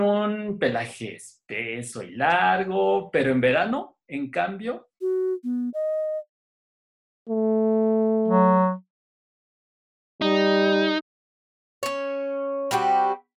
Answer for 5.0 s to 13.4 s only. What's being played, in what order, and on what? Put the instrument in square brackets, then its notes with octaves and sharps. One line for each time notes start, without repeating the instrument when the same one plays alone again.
[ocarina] F#4
B3
D#5
[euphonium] A3
[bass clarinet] F#3
[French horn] G3 [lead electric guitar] D#4
[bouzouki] C#4 C#5
G3 C4 F#4 G4